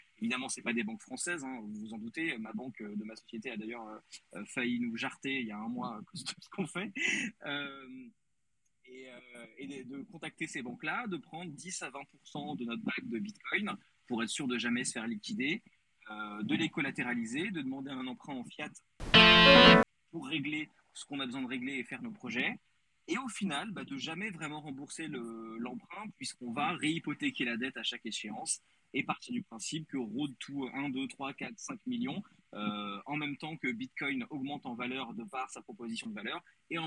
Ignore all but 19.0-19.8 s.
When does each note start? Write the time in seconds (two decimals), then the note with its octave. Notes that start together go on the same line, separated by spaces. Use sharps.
19.14 F3 A3
19.46 C#4
19.55 B3
19.65 A3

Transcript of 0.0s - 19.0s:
Évidemment, c'est pas des banques françaises, hein, vous vous en doutez. Ma banque de ma société a d'ailleurs failli nous jarter il y a un mois à cause de ce qu'on fait. Et, et de, contacter ces banques-là, de prendre 10 à 20% de notre bac de Bitcoin pour être sûr de jamais se faire liquider, de les collatéraliser, de demander un emprunt en fiat